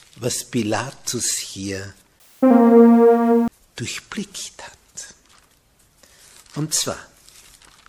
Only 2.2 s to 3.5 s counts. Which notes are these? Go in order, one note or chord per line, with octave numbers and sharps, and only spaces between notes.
C4
A#3